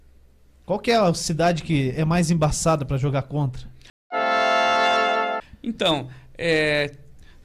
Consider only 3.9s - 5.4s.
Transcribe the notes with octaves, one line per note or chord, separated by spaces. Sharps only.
G3 A3 C4 E4 A4 F5